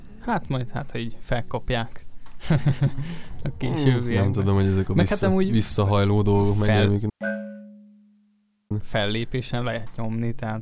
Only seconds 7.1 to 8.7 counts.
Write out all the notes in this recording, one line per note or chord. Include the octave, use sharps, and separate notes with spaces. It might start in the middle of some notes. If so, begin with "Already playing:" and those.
G#3 C#5 E5 F#6 G6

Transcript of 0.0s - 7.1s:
Hát majd, hát ha így felkapják a későbbiekben. Nem tudom, hogy ezek a Meg vissza, hát amúgy visszahajló dolgok fel-.